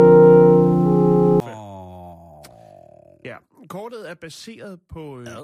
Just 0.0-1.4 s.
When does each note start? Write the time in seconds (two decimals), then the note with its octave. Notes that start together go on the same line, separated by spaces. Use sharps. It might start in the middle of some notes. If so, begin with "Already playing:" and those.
Already playing: D3 F3 C4 A#4
0.84 G#4